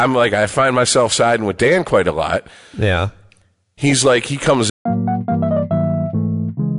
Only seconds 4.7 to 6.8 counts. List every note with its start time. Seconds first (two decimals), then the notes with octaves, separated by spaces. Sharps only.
4.85 A2 F#3 A#3 F5
5.08 F#5
5.28 G2 E3 G3 A#3 F5
5.42 E5
5.51 D#5
5.56 D5
5.71 G2 D#3 F#3 A#3 E5
6.13 G#2 E3 A3
6.57 C#3 E3 G#3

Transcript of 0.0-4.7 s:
I'm like, I find myself siding with Dan quite a lot. Yeah. He's like, he comes